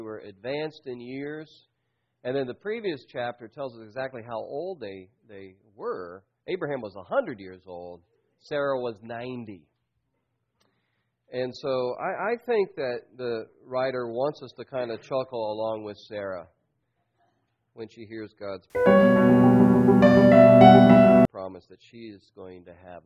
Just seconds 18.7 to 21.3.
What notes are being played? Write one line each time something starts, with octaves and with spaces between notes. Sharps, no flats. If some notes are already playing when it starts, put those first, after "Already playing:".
B4
G3 C#5
B2
B2
G3
G3
G3
G3
G3
B2 D5
G3
B2 E5
B2
G3 F#5
G3
G3 E5
B2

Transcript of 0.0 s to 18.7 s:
were advanced in years. And then the previous chapter tells us exactly how old they, they were. Abraham was 100 years old, Sarah was 90. And so I, I think that the writer wants us to kind of chuckle along with Sarah when she hears God's